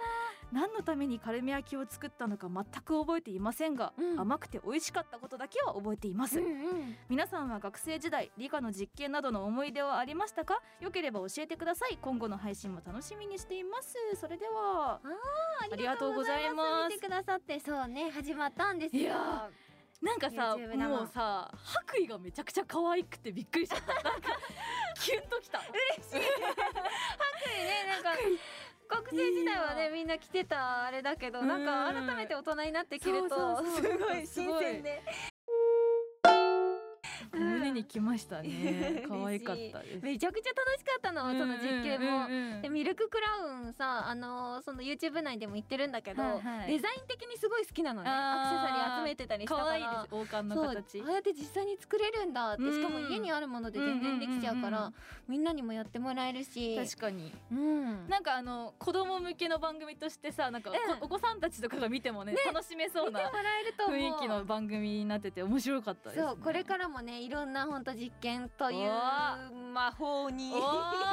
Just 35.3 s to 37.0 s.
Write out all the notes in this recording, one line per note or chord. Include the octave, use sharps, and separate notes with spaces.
A#4
F#4 A4 F5